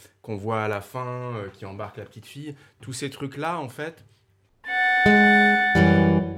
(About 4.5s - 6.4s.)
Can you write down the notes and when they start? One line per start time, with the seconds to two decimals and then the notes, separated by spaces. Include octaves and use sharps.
4.68 F#5 A6
5.06 G#3
5.75 F#2 E3 G3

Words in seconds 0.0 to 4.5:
qu'on voit à la fin, euh, qui embarquent la petite fille? Tous ces trucs-là, en fait,